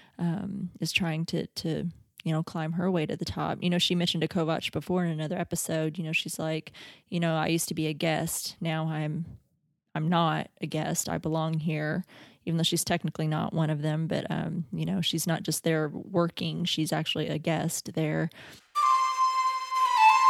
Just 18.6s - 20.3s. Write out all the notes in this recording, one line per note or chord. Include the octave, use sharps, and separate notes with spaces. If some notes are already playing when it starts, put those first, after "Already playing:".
D6
C6
C6
B5
A5
C6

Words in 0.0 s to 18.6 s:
um, is trying to to you know climb her way to the top. You know, she mentioned to Kovac before in another episode. You know, she's like, you know, I used to be a guest. Now I'm I'm not a guest. I belong here, even though she's technically not one of them. But um, you know, she's not just there working; she's actually a guest there.